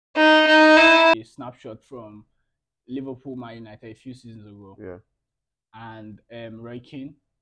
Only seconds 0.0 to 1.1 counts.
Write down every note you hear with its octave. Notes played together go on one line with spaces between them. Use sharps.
D#4
D#4
E4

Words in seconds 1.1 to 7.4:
a snapshot from Liverpool Man United a few seasons ago. Yeah. And um, Roy Keane,